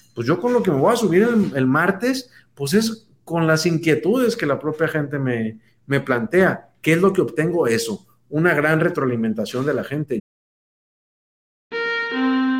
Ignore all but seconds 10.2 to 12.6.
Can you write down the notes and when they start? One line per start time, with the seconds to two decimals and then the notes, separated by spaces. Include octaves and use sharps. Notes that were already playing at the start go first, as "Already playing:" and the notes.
11.72 A#4
12.14 C4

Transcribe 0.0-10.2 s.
Pues yo con lo que me voy a subir el, martes, pues es con las inquietudes que la propia gente me, me plantea. ¿Qué es lo que obtengo? Eso, una gran retroalimentación de la gente.